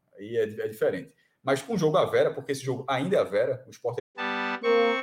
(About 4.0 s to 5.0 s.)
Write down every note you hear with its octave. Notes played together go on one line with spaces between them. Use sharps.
G3 B3 A5
A#3 C4 C#6